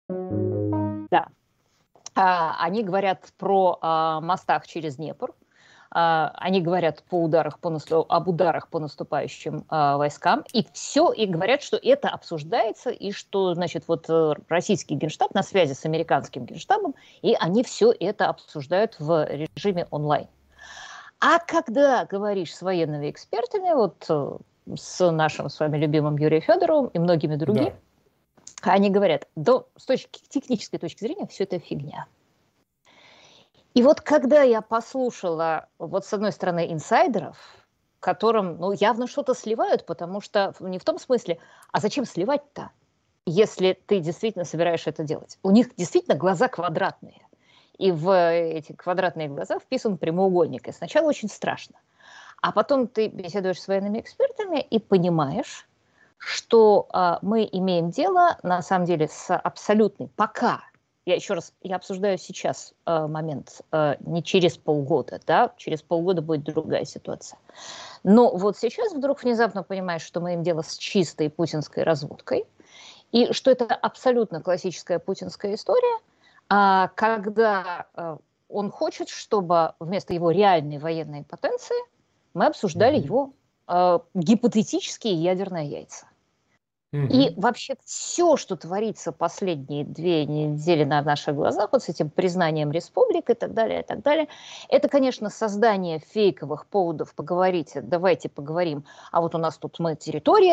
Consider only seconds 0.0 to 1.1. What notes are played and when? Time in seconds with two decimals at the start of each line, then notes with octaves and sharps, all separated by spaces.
0.09 F#3
0.30 G#2
0.51 G#2
0.72 D#4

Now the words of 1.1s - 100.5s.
Да. А, они говорят про а, мостах через Днепр. А, они говорят по ударах, по наступ... об ударах по наступающим а, войскам. И все, и говорят, что это обсуждается, и что, значит, вот э, российский генштаб на связи с американским генштабом, и они все это обсуждают в режиме онлайн. А когда говоришь с военными экспертами, вот э, с нашим с вами любимым Юрием Федоровым и многими другими, да они говорят, до, с точки, технической точки зрения все это фигня. И вот когда я послушала, вот с одной стороны, инсайдеров, которым ну, явно что-то сливают, потому что не в том смысле, а зачем сливать-то, если ты действительно собираешься это делать? У них действительно глаза квадратные. И в эти квадратные глаза вписан прямоугольник. И сначала очень страшно. А потом ты беседуешь с военными экспертами и понимаешь, что э, мы имеем дело, на самом деле, с абсолютной, пока, я еще раз, я обсуждаю сейчас э, момент, э, не через полгода, да, через полгода будет другая ситуация. Но вот сейчас вдруг внезапно понимаешь, что мы имеем дело с чистой путинской разводкой, и что это абсолютно классическая путинская история, а, когда а, он хочет, чтобы вместо его реальной военной потенции мы обсуждали его а, гипотетические ядерные яйца. И вообще все, что творится последние две недели на наших глазах, вот с этим признанием республик и так далее, и так далее, это, конечно, создание фейковых поводов поговорить, давайте поговорим, а вот у нас тут мы территории